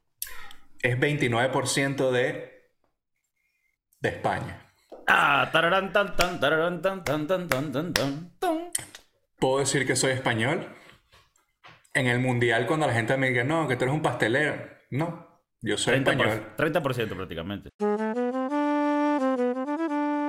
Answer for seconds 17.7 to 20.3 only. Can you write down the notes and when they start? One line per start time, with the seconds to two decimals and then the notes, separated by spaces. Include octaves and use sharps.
17.80 G#3
17.98 A3
18.15 B3
18.32 C4
18.50 D4
19.20 C4
19.37 B3
19.54 C4
19.66 D4
19.78 E4
19.89 D4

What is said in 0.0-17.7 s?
Es 29% de... de España. Ah, tararán, tan, tan, tararán, tan, tan, tan, tan, tan, tan, tan. Puedo decir que soy español. En el mundial, cuando la gente me diga, no, que tú eres un pastelero. No, yo soy 30%, español. 30% prácticamente.